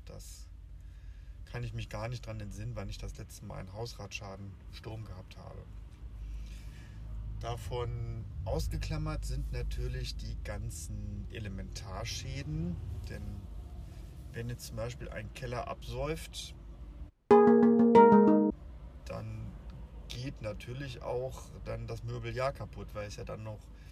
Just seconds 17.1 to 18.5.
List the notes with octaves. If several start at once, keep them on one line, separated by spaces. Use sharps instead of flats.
A#3 G#4
A#3
A#3
A#3
G#3 A#4
G#3
D#4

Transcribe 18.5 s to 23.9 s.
dann geht natürlich auch dann das Möbeljahr kaputt, weil es ja dann noch